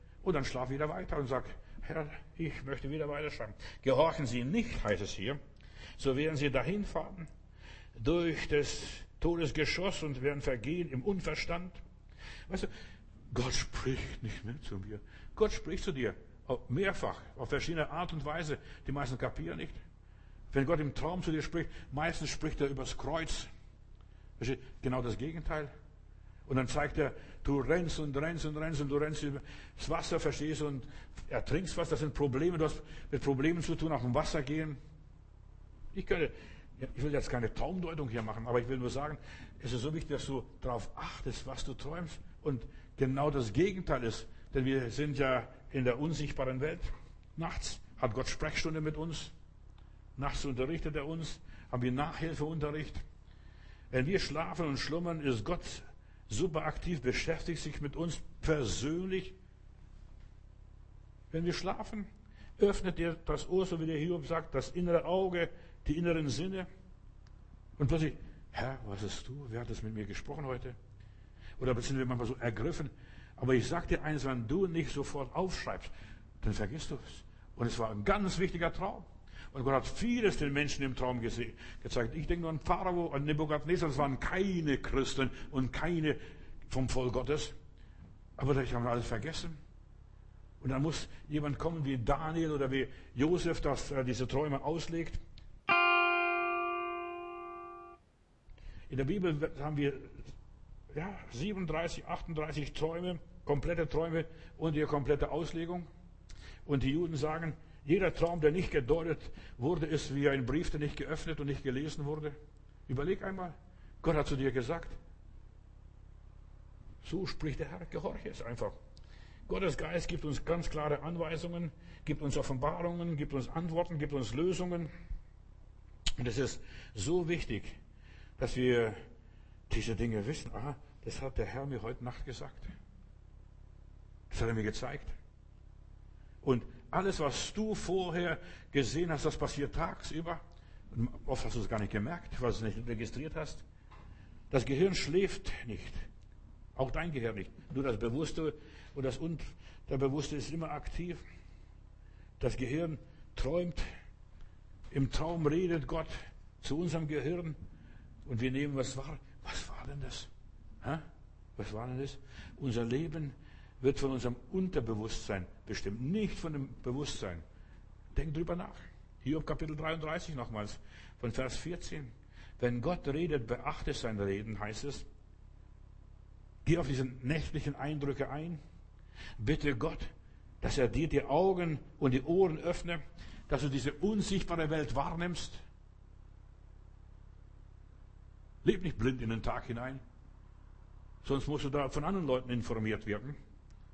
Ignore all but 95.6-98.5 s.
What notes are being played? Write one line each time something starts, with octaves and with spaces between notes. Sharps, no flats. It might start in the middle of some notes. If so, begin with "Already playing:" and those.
F4 G4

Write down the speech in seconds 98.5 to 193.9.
In der Bibel haben wir ja, 37, 38 Träume, komplette Träume und ihre komplette Auslegung. Und die Juden sagen, jeder Traum, der nicht gedeutet wurde, ist wie ein Brief, der nicht geöffnet und nicht gelesen wurde. Überleg einmal, Gott hat zu dir gesagt, so spricht der Herr, gehorche es einfach. Gottes Geist gibt uns ganz klare Anweisungen, gibt uns Offenbarungen, gibt uns Antworten, gibt uns Lösungen. Und es ist so wichtig, dass wir diese Dinge wissen. Aha, das hat der Herr mir heute Nacht gesagt. Das hat er mir gezeigt. Und alles, was du vorher gesehen hast, das passiert tagsüber. Oft hast du es gar nicht gemerkt, weil du es nicht registriert hast. Das Gehirn schläft nicht. Auch dein Gehirn nicht. Nur das Bewusste und das Unterbewusste ist immer aktiv. Das Gehirn träumt. Im Traum redet Gott zu unserem Gehirn. Und wir nehmen, was war, was war denn das? Was war denn das? Unser Leben wird von unserem Unterbewusstsein bestimmt, nicht von dem Bewusstsein. Denk drüber nach. Hiob Kapitel 33 nochmals, von Vers 14. Wenn Gott redet, beachte sein Reden, heißt es. Geh auf diese nächtlichen Eindrücke ein. Bitte Gott, dass er dir die Augen und die Ohren öffne, dass du diese unsichtbare Welt wahrnimmst. Leb nicht blind in den Tag hinein. Sonst musst du da von anderen Leuten informiert werden.